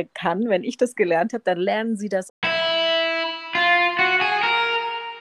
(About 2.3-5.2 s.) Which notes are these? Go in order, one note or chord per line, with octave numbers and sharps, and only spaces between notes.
E4
F4
F#4
G#4
A#4